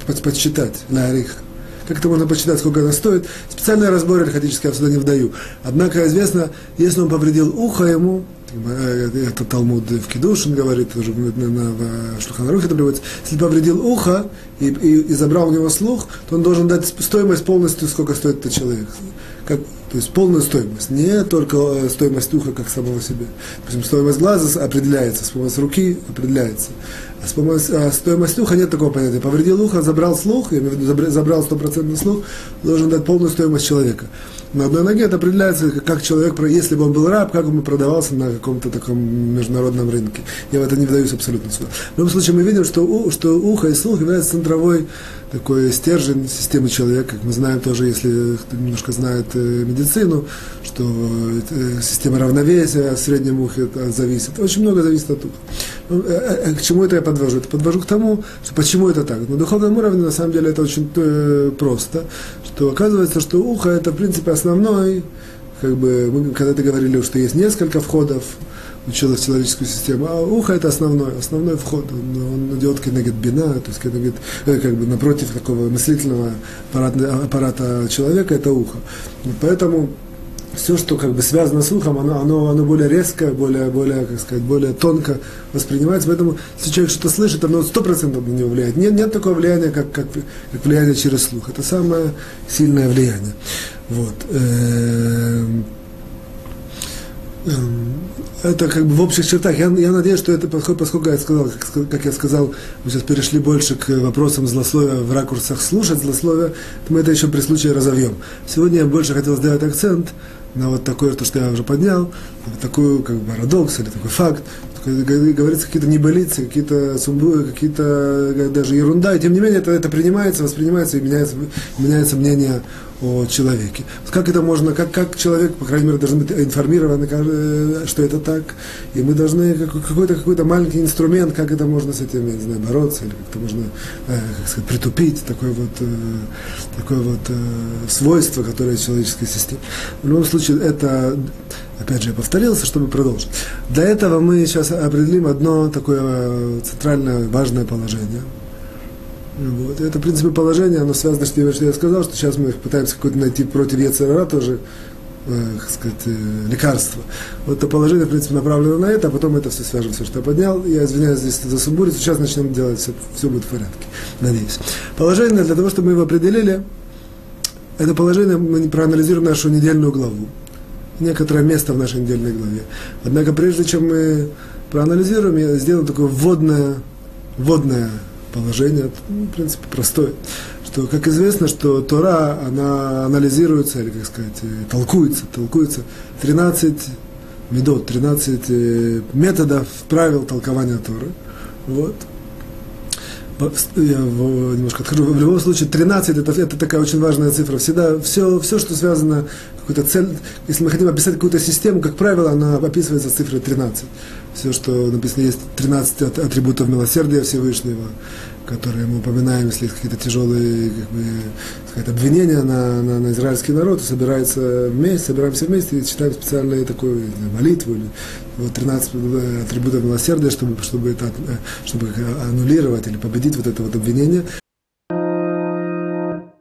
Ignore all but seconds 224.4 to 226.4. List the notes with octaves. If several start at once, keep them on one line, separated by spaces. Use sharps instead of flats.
F3 D#4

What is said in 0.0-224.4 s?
подсчитать на орех. Как это можно посчитать, сколько это стоит? Специальные разборы архатические я сюда не вдаю. Однако известно, если он повредил ухо ему, Э, это Талмуд в Кедушин говорит, уже на, в Шлуханарухе это приводится, если повредил ухо и, и, и забрал у него слух, то он должен дать стоимость полностью, сколько стоит этот человек. Как, то есть полную стоимость, не только э, стоимость уха как самого. Допустим, стоимость глаза определяется, стоимость руки определяется. А, а стоимость уха нет такого понятия. Повредил ухо, забрал слух, я забрал стопроцентный слух, должен дать полную стоимость человека на одной ноге, это определяется, как человек, если бы он был раб, как он бы продавался на каком-то таком международном рынке. Я в это не вдаюсь абсолютно сюда. В любом случае, мы видим, что, что ухо и слух являются центровой такой стержень системы человека. Как мы знаем тоже, если кто немножко знает э, медицину, что э, система равновесия в среднем ухе зависит. Очень много зависит от уха. Ну, э, к чему это я подвожу? Это подвожу к тому, что почему это так. На духовном уровне, на самом деле, это очень просто, что оказывается, что ухо это, в принципе, основной как бы, мы когда-то говорили, что есть несколько входов, училась человеческую систему, а ухо это основной, основной вход. Он, он идет кенегет бина, то есть кенегет, э, как бы напротив такого мыслительного аппарата, аппарата человека, это ухо. Поэтому все, что как бы связано с ухом, оно, оно, оно более резкое, более, более, как сказать, более тонко воспринимается. Поэтому, если человек что-то слышит, оно сто процентов на него влияет. Нет, нет такого влияния, как, как, как влияние через слух. Это самое сильное влияние. Вот. Эм, эм, это как бы в общих чертах. Я, я надеюсь, что это подход, поскольку я сказал, как, как я сказал, мы сейчас перешли больше к вопросам злословия в ракурсах слушать злословие, то мы это еще при случае разовьем. Сегодня я больше хотел сделать акцент на вот такое, то, что я уже поднял, вот такой как бы парадокс или такой факт, говорится какие-то небылицы, какие-то сумбуры, какие-то даже ерунда, и тем не менее это, это принимается, воспринимается и меняется, меняется мнение о человеке. Как это можно, как, как человек, по крайней мере, должен быть информирован, э, что это так, и мы должны какой-то какой маленький инструмент, как это можно с этим, я не знаю, бороться, или как-то можно, э, как сказать, притупить такое вот, э, такое вот свойство, которое в человеческой системе. В любом случае, это, опять же, я повторился, чтобы продолжить. Для этого мы сейчас определим одно такое центральное важное положение– вот. Это, в принципе, положение, оно связано с тем, что я сказал, что сейчас мы пытаемся какое-то найти против Ецерара тоже, э, как сказать, э, лекарство. Вот это положение, в принципе, направлено на это, а потом это все свяжем, все, что я поднял. Я извиняюсь здесь за сумбурицу, сейчас начнем делать, все, все будет в порядке, надеюсь. Положение, для того, чтобы мы его определили, это положение мы проанализируем нашу недельную главу. Некоторое место в нашей недельной главе. Однако, прежде чем мы проанализируем, я сделаю такое вводное, вводное положение, ну, в принципе, простое. Что, как известно, что Тора, она анализируется, или, как сказать, э, толкуется, толкуется 13 медот, 13 э, методов, правил толкования Торы. Вот. Я немножко отхожу. В любом случае, 13 это, это такая очень важная цифра. Всегда все, все, что связано, какую-то цель, если мы хотим описать какую-то систему, как правило, она описывается цифрой 13 все, что написано, есть 13 атрибутов милосердия Всевышнего, которые мы упоминаем, если есть какие-то тяжелые как бы, сказать, обвинения на, на, на израильский народ, собирается вместе, собираемся вместе и читаем специальную такую знаю, молитву, или, вот 13 атрибутов милосердия, чтобы, чтобы, это, чтобы аннулировать или победить вот это вот обвинение.